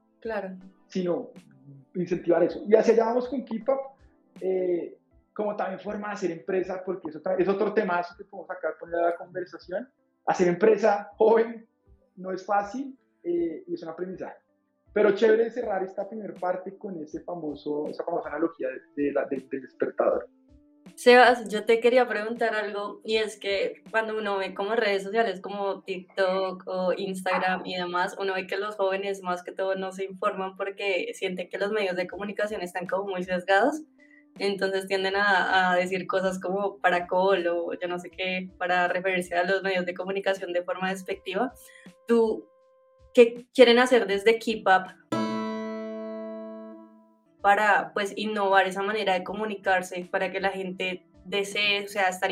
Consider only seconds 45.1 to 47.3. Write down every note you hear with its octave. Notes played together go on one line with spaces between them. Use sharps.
A3 E4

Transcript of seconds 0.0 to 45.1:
Claro. Sino incentivar eso. Y hacia allá vamos con Keep Up, eh, como también forma de hacer empresa, porque eso es otro temazo que podemos sacar, poner a la conversación. Hacer empresa joven no es fácil eh, y es un aprendizaje. Pero chévere cerrar esta primera parte con ese famoso, esa famosa analogía de, de la, del despertador. Sebas, yo te quería preguntar algo y es que cuando uno ve como redes sociales como TikTok o Instagram y demás, uno ve que los jóvenes más que todo no se informan porque sienten que los medios de comunicación están como muy sesgados, entonces tienden a, a decir cosas como para col o yo no sé qué para referirse a los medios de comunicación de forma despectiva. ¿Tú qué quieren hacer desde Keep Up